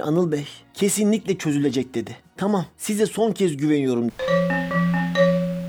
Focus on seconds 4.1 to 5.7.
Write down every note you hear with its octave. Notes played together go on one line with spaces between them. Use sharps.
C5
F3 C#5
C4
F3
C4
F3 C#5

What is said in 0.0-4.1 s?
Anıl Bey. Kesinlikle çözülecek dedi. Tamam size son kez güveniyorum